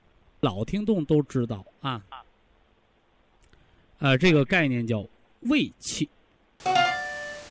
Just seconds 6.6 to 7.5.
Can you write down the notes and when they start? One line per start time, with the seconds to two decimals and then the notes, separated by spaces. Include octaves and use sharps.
6.66 F#4
6.75 F4
6.85 D5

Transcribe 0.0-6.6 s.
老听众都知道啊，呃，这个概念叫胃气。